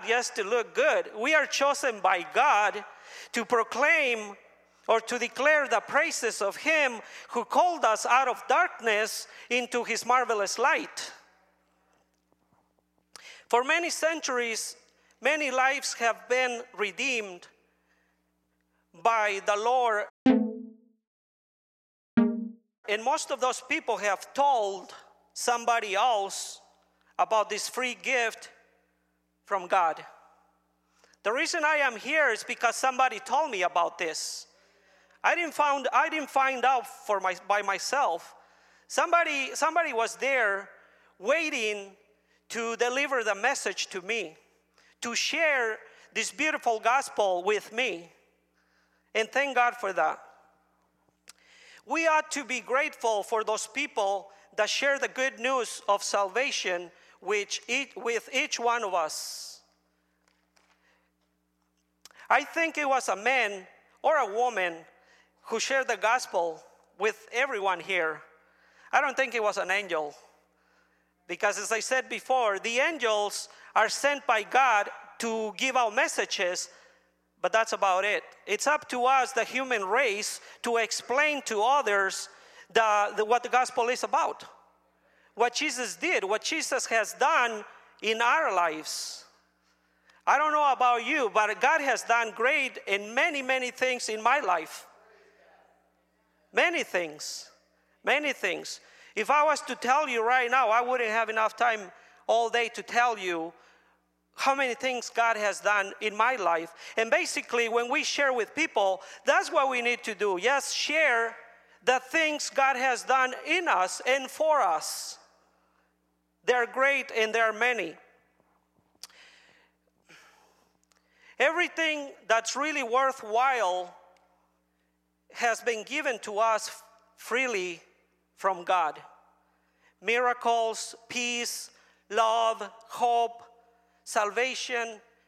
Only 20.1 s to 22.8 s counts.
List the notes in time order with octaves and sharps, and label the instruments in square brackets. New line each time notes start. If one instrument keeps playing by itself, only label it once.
[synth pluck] C4
A3 B3
G#3 A#3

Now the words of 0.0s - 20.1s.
just to look good. We are chosen by God to proclaim or to declare the praises of Him who called us out of darkness into His marvelous light. For many centuries, many lives have been redeemed by the Lord,